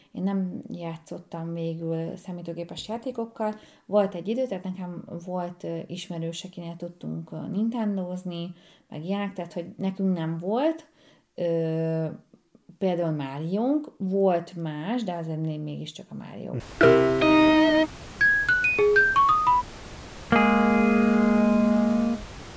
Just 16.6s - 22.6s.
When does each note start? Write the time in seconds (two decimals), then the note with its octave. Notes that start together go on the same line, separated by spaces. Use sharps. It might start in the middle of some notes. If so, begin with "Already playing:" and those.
16.81 C3 E4 A#4 F6
17.22 D#4 D#5
18.21 G#6
18.49 F#6
18.64 D#7
18.79 G#4
18.96 G6
19.16 C#6
19.29 D#6
19.47 B5
20.32 G#3 A#3 G#4